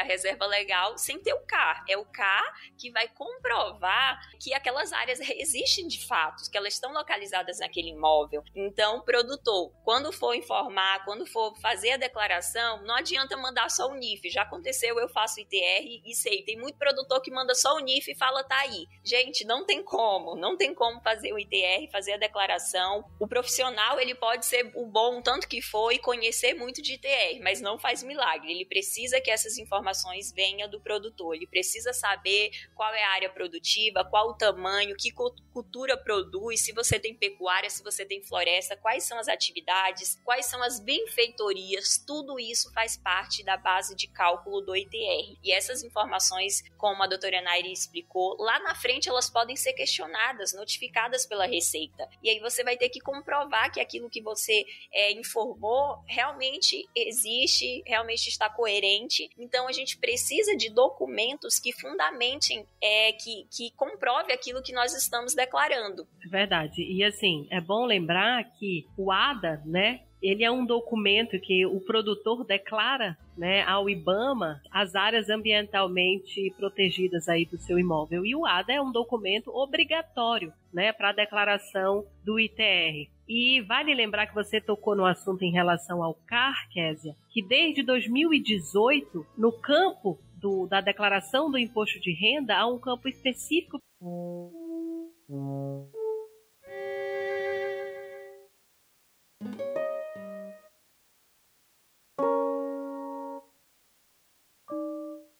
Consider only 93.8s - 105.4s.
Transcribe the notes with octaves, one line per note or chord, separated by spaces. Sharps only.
F3
E4
C#3
A4
G4 C#5
G#3 B3
G4 C#5
D#5
G3
C#4 A#4
D#4 D5 D6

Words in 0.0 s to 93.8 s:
reserva legal, sem ter o CAR. É o CAR que vai comprovar que aquelas áreas existem de fato, que elas estão localizadas naquele imóvel. Então, o produtor quando for informar, quando for fazer a declaração, não adianta mandar só o NIF. Já aconteceu, eu faço ITR e sei, tem muito produtor que manda só o NIF e fala tá aí. Gente, não tem como, não tem como fazer o ITR, fazer a declaração. O profissional, ele pode ser o bom tanto que for e conhecer muito de ITR, mas não faz milagre. Ele precisa que essas informações venham do produtor. Ele precisa saber qual é a área produtiva, qual o tamanho, que cultura produz, se você tem pecuária, se você tem floresta, quais são as atividades atividades, quais são as benfeitorias, tudo isso faz parte da base de cálculo do ITR. E essas informações, como a doutora Nairi explicou, lá na frente elas podem ser questionadas, notificadas pela Receita. E aí você vai ter que comprovar que aquilo que você é, informou realmente existe, realmente está coerente. Então a gente precisa de documentos que fundamentem, é, que, que comprove aquilo que nós estamos declarando. Verdade. E assim, é bom lembrar que o ato ADA, né? Ele é um documento que o produtor declara né, ao IBAMA as áreas ambientalmente protegidas aí do seu imóvel. E o ADA é um documento obrigatório né, para a declaração do ITR. E vale lembrar que você tocou no assunto em relação ao CAR, Késia, que desde 2018, no campo do, da declaração do imposto de renda, há um campo específico